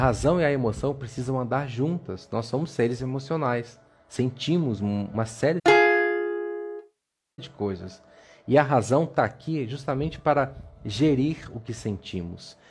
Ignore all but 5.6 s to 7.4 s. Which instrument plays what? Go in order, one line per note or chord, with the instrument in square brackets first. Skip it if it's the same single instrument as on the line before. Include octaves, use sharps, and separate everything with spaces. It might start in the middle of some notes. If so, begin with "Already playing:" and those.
[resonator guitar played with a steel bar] F4 G#4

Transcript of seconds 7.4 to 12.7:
de coisas. E a razão está aqui justamente para gerir o que sentimos.